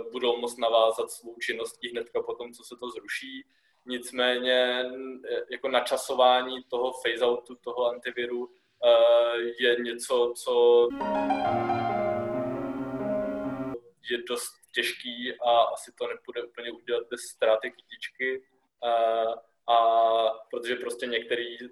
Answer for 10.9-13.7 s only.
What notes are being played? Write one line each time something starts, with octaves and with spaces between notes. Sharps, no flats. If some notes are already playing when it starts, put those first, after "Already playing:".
Already playing: C#4
G#3 A#5
G#5
C#4
G5
A#2 F5
F5
A#2 G5
F5
G#3
A#2
C3
C#4
C3
G#3
C#4
C3